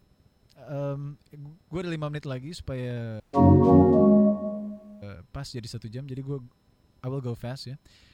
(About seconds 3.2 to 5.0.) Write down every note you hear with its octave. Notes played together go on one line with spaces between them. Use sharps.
F#2 C#3 F#3 A#3 D#4 F#4
F2 D#3 F#3 A#3 C#4 F#4
G#3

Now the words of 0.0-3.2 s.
Um, gue ada 5 menit lagi supaya